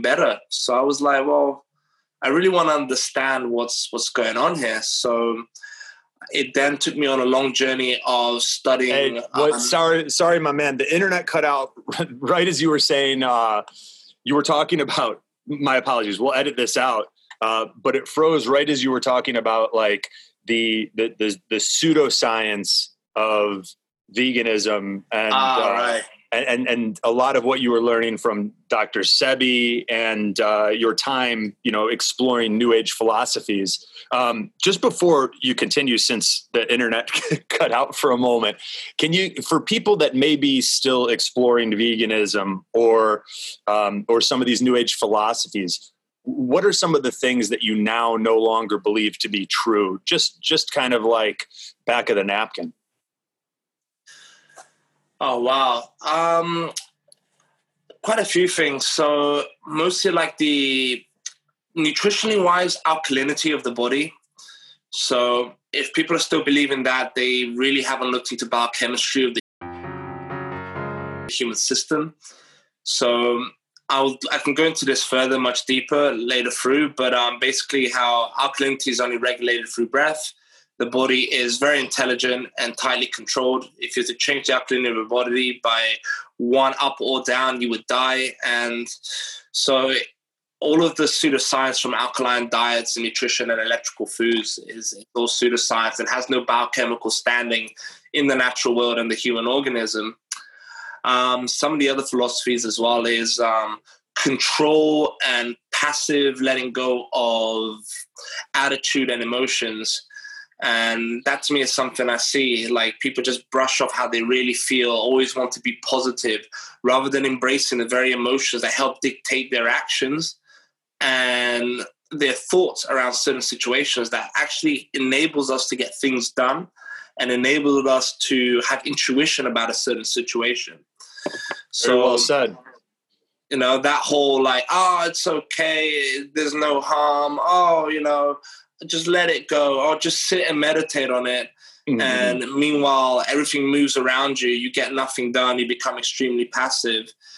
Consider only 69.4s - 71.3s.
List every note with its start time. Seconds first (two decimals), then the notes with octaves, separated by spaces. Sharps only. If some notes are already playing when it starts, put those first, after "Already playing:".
69.61 F2
69.83 C#3 F#3
70.07 F2
70.30 C#3 F#3
70.52 F#2
70.75 C#3 F3 G#3
70.97 F#2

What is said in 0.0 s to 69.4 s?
better. So I was like, well, I really want to understand what's what's going on here. So it then took me on a long journey of studying. Hey, what, um, sorry, sorry, my man. The internet cut out right as you were saying. Uh, you were talking about. My apologies. We'll edit this out. Uh, but it froze right as you were talking about like the the the, the pseudoscience of veganism and ah, uh, right. and, and and a lot of what you were learning from Dr. Sebi and uh, your time, you know, exploring New Age philosophies. Um, just before you continue, since the internet cut out for a moment, can you, for people that may be still exploring veganism or um, or some of these New Age philosophies, what are some of the things that you now no longer believe to be true? Just just kind of like back of the napkin. Oh wow. Um quite a few things. So mostly like the nutritionally wise alkalinity of the body. So if people are still believing that, they really haven't looked into biochemistry of the